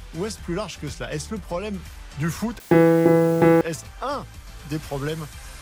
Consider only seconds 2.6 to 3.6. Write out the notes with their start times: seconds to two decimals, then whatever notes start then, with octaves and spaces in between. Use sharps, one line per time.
2.71 E3
3.06 E3
3.42 E3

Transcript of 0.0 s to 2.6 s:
ou est-ce plus large que cela? Est-ce le problème du foot?